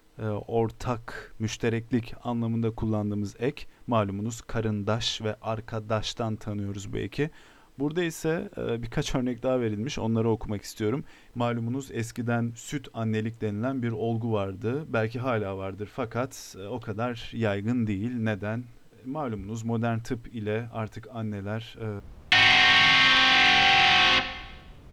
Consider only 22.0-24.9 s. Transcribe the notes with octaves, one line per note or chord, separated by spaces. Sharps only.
C4 F#4